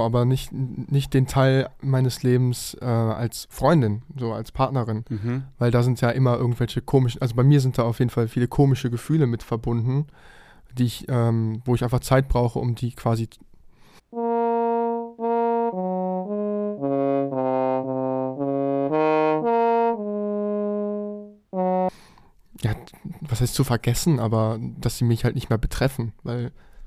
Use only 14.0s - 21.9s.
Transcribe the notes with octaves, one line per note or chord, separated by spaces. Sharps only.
A#3
A#3
F#3
G#3
C#3
C3
C3
C#3
D#3
A#3
G#3
F#3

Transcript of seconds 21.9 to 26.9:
ja, was heißt zu vergessen, aber dass sie mich halt nicht mehr betreffen, weil